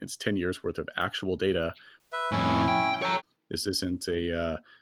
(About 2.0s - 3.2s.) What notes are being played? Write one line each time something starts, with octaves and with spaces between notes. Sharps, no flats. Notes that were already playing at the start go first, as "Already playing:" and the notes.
B4 E5
F2 A2 C#4 E4
G5
A4 C#5 G5 A#5